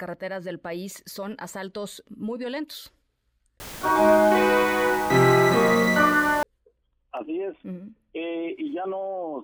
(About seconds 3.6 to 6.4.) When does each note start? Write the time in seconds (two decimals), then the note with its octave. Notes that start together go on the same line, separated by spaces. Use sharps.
3.81 D#4 F#4 F#5
3.96 G#3
4.32 F#4 B4
5.10 C3 F3 C4 B6
5.50 F#3 A#3 C5 D#5 C#6
5.96 D4 D6 F#6